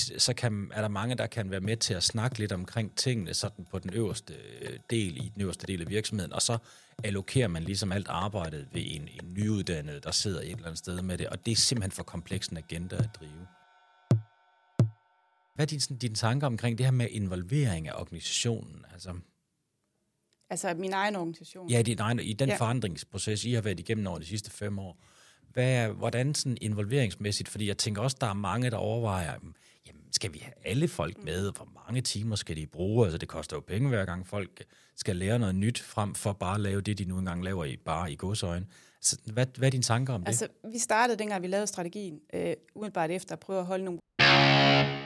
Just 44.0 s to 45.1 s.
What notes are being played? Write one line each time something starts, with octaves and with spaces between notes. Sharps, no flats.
C#2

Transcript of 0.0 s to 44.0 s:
så kan, er der mange, der kan være med til at snakke lidt omkring tingene sådan på den øverste øh, del, i den øverste del af virksomheden, og så allokerer man ligesom alt arbejdet ved en, en nyuddannet, der sidder et eller andet sted med det, og det er simpelthen for kompleks en agenda at drive. Hvad er dine, sådan, dine tanker omkring det her med involvering af organisationen? Altså, Altså min egen organisation. Ja, din egen, i den. Ja. forandringsproces, I har været igennem over de sidste fem år. Hvad, er- hvordan sådan involveringsmæssigt, fordi jeg tænker også, der er mange, der overvejer, jamen, skal vi have alle folk med? Hvor mange timer skal de bruge? Altså, det koster jo penge hver gang folk skal lære noget nyt, frem for bare at lave det, de nu engang laver i, bare i godsøjne. Så, hvad, hvad er dine tanker om det? Altså, vi startede, dengang vi lavede strategien, øh, umiddelbart efter at prøve at holde nogle